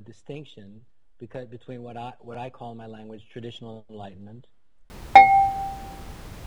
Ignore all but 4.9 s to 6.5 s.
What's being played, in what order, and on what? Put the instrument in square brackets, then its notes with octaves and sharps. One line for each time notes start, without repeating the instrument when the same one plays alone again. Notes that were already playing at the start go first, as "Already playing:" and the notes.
[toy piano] G5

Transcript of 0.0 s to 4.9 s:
distinction because between what I what I call in my language traditional enlightenment